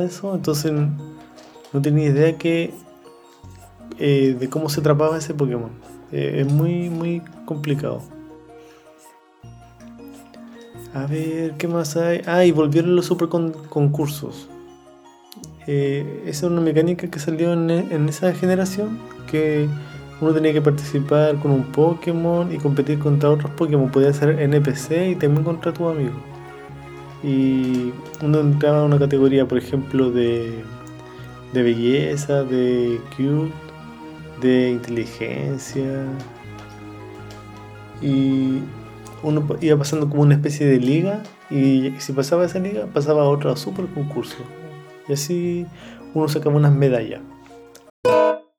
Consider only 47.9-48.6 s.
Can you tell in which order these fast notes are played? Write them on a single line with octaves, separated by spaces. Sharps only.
B4 A3 D#4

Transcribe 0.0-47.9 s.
de eso, entonces no tenía idea que eh, de cómo se atrapaba ese Pokémon. Eh, es muy, muy complicado. A ver, ¿qué más hay? Ah, y volvieron los super concursos. Eh, esa es una mecánica que salió en, esa generación que uno tenía que participar con un Pokémon y competir contra otros Pokémon. Podía ser NPC y también contra tu amigo. Y uno entraba en una categoría, por ejemplo, de, de belleza, de cute, de inteligencia. Y uno iba pasando como una especie de liga. Y si pasaba esa liga, pasaba a otro super concurso. Y así uno sacaba unas medallas.